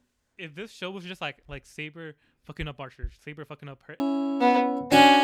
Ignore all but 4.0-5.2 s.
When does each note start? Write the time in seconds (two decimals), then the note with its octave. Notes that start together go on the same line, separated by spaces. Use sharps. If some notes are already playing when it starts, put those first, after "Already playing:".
Already playing: C#4 E4
4.41 B3
4.92 C#4 D4 F#4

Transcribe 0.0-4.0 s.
If this show was just like like Saber fucking up Archer, Saber fucking up Her-